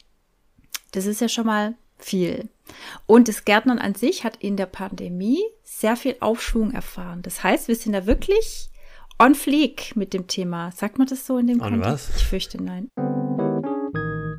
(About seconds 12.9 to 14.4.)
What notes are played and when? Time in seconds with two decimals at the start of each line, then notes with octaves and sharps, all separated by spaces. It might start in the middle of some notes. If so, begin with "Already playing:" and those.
12.97 D3 G3 B3 C4
13.38 D#3 G#3 B3 E4 G4 C#5
13.63 C#4 D4 G#4
13.93 A1 D#3 D#6 G#6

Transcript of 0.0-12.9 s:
Das ist ja schon mal viel. Und das Gärtnern an sich hat in der Pandemie sehr viel Aufschwung erfahren. Das heißt, wir sind da wirklich on fleek mit dem Thema. Sagt man das so in dem On Kontext? was? Ich fürchte nein.